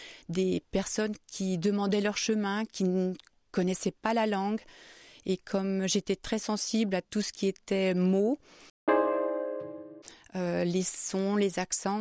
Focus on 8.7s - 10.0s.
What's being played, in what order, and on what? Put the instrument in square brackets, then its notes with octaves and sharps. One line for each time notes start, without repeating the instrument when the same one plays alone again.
[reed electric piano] D#4 E4 G#4 C5 D5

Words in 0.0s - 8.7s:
des personnes qui demandaient leur chemin, qui ne connaissaient pas la langue. Et comme j'étais très sensible à tout ce qui était mots,